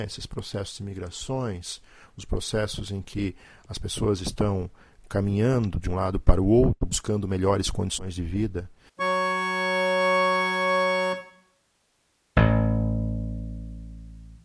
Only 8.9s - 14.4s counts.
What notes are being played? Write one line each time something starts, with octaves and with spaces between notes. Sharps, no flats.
F#3 C#5 C#6
A1 A2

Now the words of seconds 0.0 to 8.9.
esses processos de migrações, os processos em que as pessoas estão caminhando de um lado para o outro, buscando melhores condições de vida.